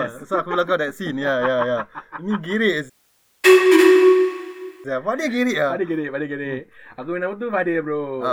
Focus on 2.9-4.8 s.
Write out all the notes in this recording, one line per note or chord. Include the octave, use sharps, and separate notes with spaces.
F#4
E4
F#4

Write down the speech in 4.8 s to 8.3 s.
Fadil girit ah. Fadil gerik, Fadil gerik. Aku nama tu Fadil bro.